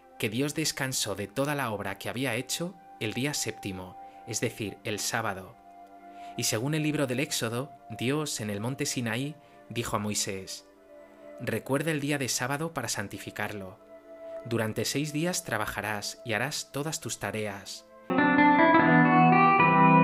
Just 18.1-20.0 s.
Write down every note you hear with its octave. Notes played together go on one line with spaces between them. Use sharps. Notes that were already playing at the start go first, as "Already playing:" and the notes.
Already playing: F#3 C4
D4
D4
E4
E4
E3 B3 D4
F#4
G4
E3 G3 C4 B4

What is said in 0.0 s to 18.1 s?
que Dios descansó de toda la obra que había hecho el día séptimo, es decir, el sábado. Y según el libro del Éxodo, Dios en el monte Sinaí dijo a Moisés, Recuerda el día de sábado para santificarlo. Durante seis días trabajarás y harás todas tus tareas,